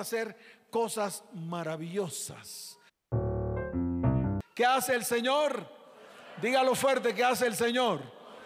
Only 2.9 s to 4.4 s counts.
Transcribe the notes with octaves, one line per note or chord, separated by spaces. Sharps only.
D1
C5
F2
C2
G2